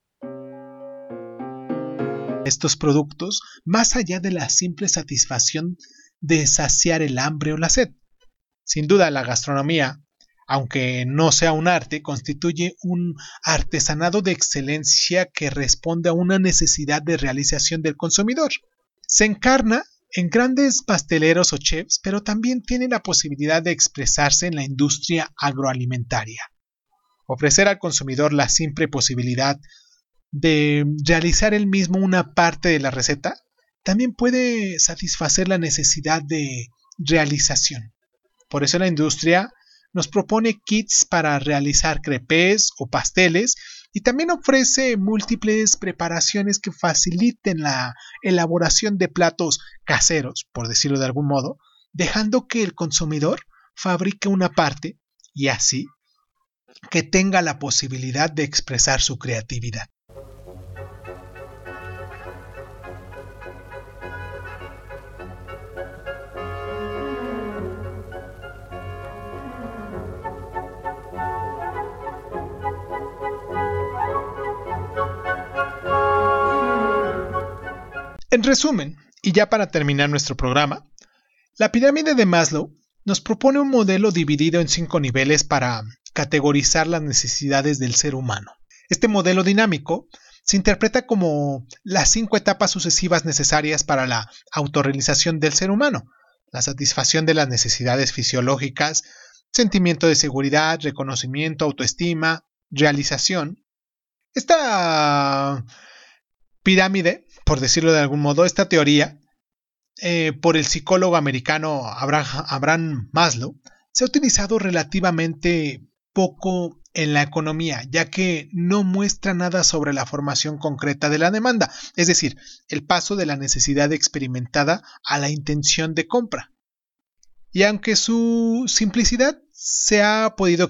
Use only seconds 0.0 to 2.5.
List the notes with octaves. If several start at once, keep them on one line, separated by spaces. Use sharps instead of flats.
C3 C#5
G#5
C#5
A#2 C5
C3 G5
C3 D#3 C5
A#2 C#3 G#4
C3 D#5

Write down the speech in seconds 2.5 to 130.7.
estos productos más allá de la simple satisfacción de saciar el hambre o la sed. Sin duda, la gastronomía, aunque no sea un arte, constituye un artesanado de excelencia que responde a una necesidad de realización del consumidor. Se encarna en grandes pasteleros o chefs, pero también tiene la posibilidad de expresarse en la industria agroalimentaria. Ofrecer al consumidor la simple posibilidad de realizar él mismo una parte de la receta también puede satisfacer la necesidad de realización. Por eso la industria nos propone kits para realizar crepes o pasteles y también ofrece múltiples preparaciones que faciliten la elaboración de platos caseros, por decirlo de algún modo, dejando que el consumidor fabrique una parte y así que tenga la posibilidad de expresar su creatividad. En resumen, y ya para terminar nuestro programa, la pirámide de Maslow nos propone un modelo dividido en cinco niveles para categorizar las necesidades del ser humano. Este modelo dinámico se interpreta como las cinco etapas sucesivas necesarias para la autorrealización del ser humano, la satisfacción de las necesidades fisiológicas, sentimiento de seguridad, reconocimiento, autoestima, realización. Esta pirámide por decirlo de algún modo, esta teoría eh, por el psicólogo americano Abraham, Maslow se ha utilizado relativamente poco en la economía, ya que no muestra nada sobre la formación concreta de la demanda, es decir, el paso de la necesidad experimentada a la intención de compra. Y aunque su simplicidad se ha podido